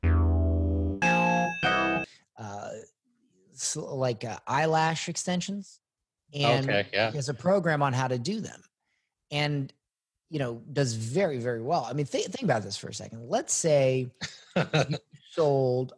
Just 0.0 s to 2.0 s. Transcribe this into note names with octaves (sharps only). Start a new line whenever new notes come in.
E2 G2
A#1 F3 G#5 G#6 E7
C2 E3 D#5 F#5 G6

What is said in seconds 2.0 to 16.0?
uh, like uh, eyelash extensions, and okay, yeah. he has a program on how to do them, and you know does very very well. I mean, th- think about this for a second. Let's say you sold.